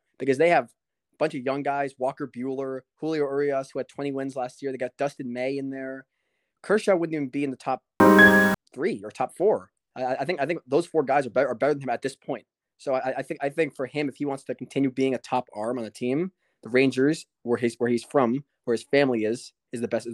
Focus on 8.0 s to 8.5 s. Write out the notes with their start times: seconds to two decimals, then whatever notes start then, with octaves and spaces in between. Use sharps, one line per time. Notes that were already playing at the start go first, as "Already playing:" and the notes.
Already playing: G#2 G3 C4 D#4
8.19 G#6